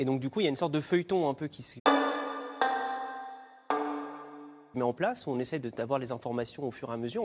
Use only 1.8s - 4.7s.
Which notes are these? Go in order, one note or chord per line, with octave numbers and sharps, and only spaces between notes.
C#4 B4 D5
C4
D3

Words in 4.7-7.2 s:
met en place où on essaie d'avoir les informations au fur et à mesure.